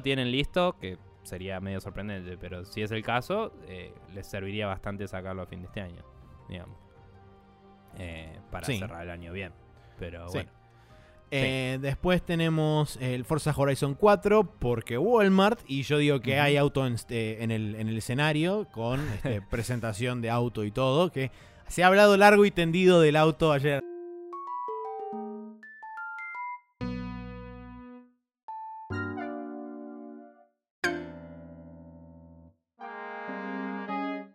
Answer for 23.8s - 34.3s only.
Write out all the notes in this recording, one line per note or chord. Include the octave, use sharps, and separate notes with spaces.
F4
C#6
B5
A4
G5
G#4
A3
A6
A5
F6
C7
B5
A#1 F#3 B3
A5
G2 A#3 D4 F#4 F6 A#6
D5 F5 F#5
E2 C4 D4 F4 G6 C#7
G#3 A#3 G5
G3 C4
G3 C#4 G#4 D#5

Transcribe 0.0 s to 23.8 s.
tienen listo, que sería medio sorprendente, pero si es el caso, eh, les serviría bastante sacarlo a fin de este año, digamos. eh, para cerrar el año bien. Pero bueno. Eh, después tenemos el Forza Horizon 4 porque Walmart y yo digo que hay auto este, en, el, en, el, escenario con este, presentación de auto y todo, que se ha hablado largo y tendido del auto ayer